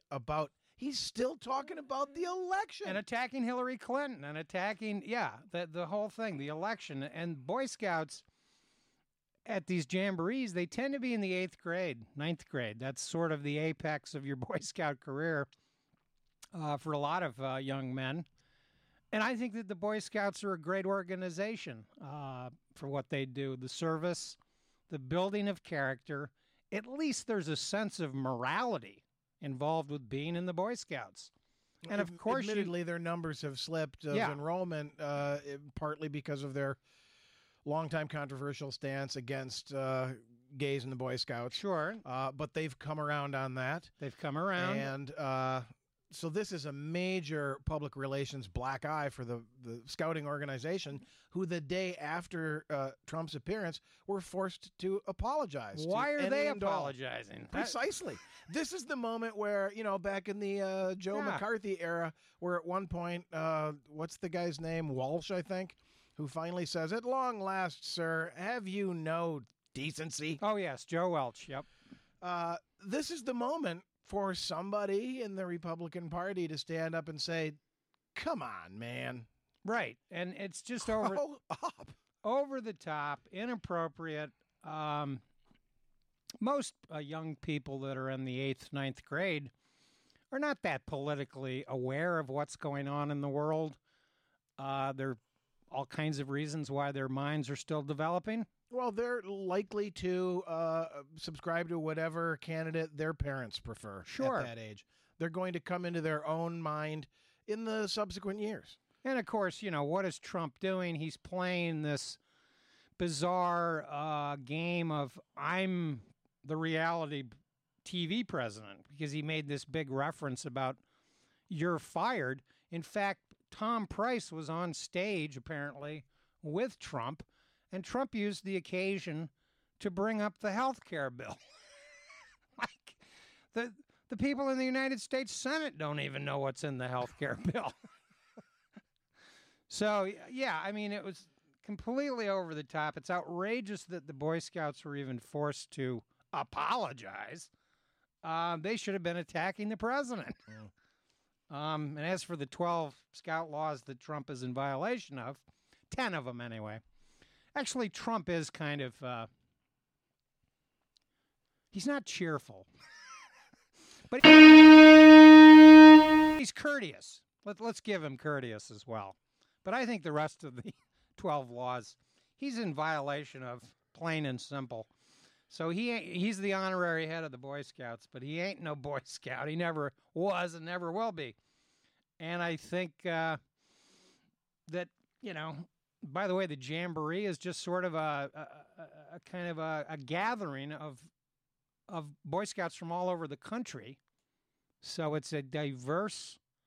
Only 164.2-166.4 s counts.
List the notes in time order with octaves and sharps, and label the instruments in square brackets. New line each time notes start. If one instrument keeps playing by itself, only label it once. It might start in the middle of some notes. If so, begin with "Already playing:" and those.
[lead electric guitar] D#4 D#5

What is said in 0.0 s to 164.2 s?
about he's still talking about the election. and attacking Hillary Clinton and attacking yeah the the whole thing the election and Boy Scouts at these jamborees they tend to be in the eighth grade ninth grade. That's sort of the apex of your Boy Scout career uh, for a lot of uh, young men. And I think that the Boy Scouts are a great organization uh, for what they do. The service the building of character at least there's a sense of morality involved with being in the Boy Scouts. And of course you, admittedly, their numbers have slipped of Yeah. enrollment, uh, partly because of their longtime controversial stance against uh, gays in the Boy Scouts. Sure, Uh, but they've come around on that, they've come around. and uh, so this is a major public relations black eye for the the scouting organization, who the day after uh, Trump's appearance were forced to apologize. to Why are they and all. apologizing? Precisely. this is the moment where, you know, back in the uh, Joe Yeah. McCarthy era, where at one point, uh, what's the guy's name? Walsh, I think, who finally says, At long last, sir, have you no decency? oh yes, Joe Welch. Yep. Uh, this is the moment for somebody in the Republican Party to stand up and say, "Come on, man, Right. And it's just over grow up." over the top, inappropriate. Um, most uh, young people that are in the eighth, ninth grade are not that politically aware of what's going on in the world. Uh, there are all kinds of reasons why their minds are still developing. Well, they're likely to uh, subscribe to whatever candidate their parents prefer Sure. at that age. They're going to come into their own mind in the subsequent years. And of course, you know, what is Trump doing? He's playing this bizarre uh, game of I'm the reality TV president because he made this big reference about you're fired. In fact, Tom Price was on stage apparently with Trump, and Trump used the occasion to bring up the health care bill. like the the people in the United States Senate don't even know what's in the health care bill. So yeah, I mean, it was completely over the top. It's outrageous that the Boy Scouts were even forced to apologize. Um, they should have been attacking the president. Um, and as for the twelve Scout laws that Trump is in violation of, ten of them anyway. Actually, Trump is kind of. Uh, he's not cheerful, but